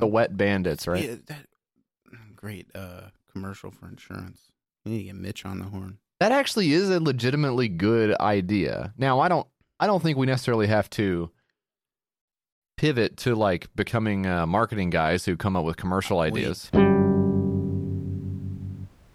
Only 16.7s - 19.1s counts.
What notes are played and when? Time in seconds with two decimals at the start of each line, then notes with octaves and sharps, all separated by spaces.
16.73 G1 F#2 C3 G3